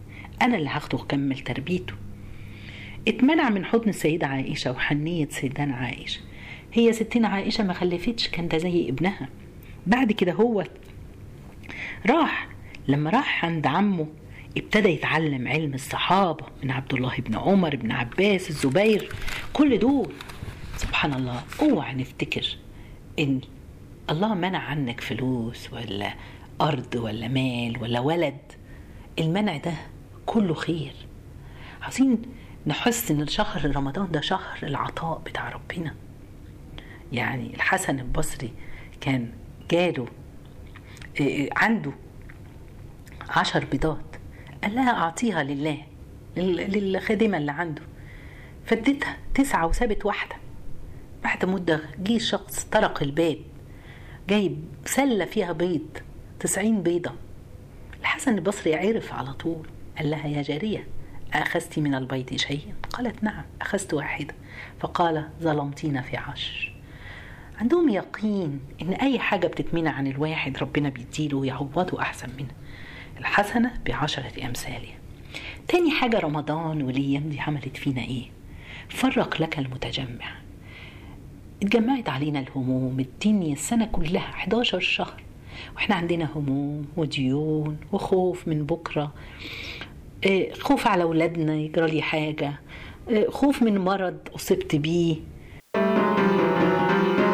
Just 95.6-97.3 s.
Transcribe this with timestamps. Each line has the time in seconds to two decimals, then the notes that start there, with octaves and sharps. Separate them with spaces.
95.74 G3 A3
95.96 F#3 G#3
96.17 F3 G3
96.38 E3 F#3
96.56 F3
96.60 E3 F#3
96.79 F#3
96.89 F3 G3
97.18 F#3 G#3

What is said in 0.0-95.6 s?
أنا اللي هاخده وكمل تربيته. اتمنع من حضن السيدة عائشة وحنية سيدنا عائشة. هي ستين عائشة ما خلفتش كان ده زي ابنها. بعد كده هو راح. لما راح عند عمه ابتدى يتعلم علم الصحابة من عبد الله بن عمر بن عباس الزبير كل دول. سبحان الله اوعى نفتكر إن الله منع عنك فلوس ولا أرض ولا مال ولا ولد. المنع ده كله خير. عايزين نحس ان شهر رمضان ده شهر العطاء بتاع ربنا. يعني الحسن البصري كان جاله عنده عشر بيضات. قال لها أعطيها لله للخادمة اللي عنده. فاديتها تسعة وسابت واحدة. بعد مدة جه شخص طرق الباب جايب سلة فيها بيض تسعين بيضة. الحسن البصري عرف على طول قال لها يا جارية أخذت من البيض شيئا؟ قالت نعم أخذت واحدة. فقال ظلمتينا في عشر عندهم يقين إن أي حاجة بتتمنع عن الواحد ربنا بيديله ويعوضه أحسن منها. الحسنة بعشرة امثالها تاني حاجة رمضان والأيام دي عملت فينا إيه؟ فرق لك المتجمع. اتجمعت علينا الهموم الدنيا السنة كلها 11 شهر. وإحنا عندنا هموم وديون وخوف من بكرة. خوف على أولادنا يجرى لي حاجة. خوف من مرض أصبت بيه.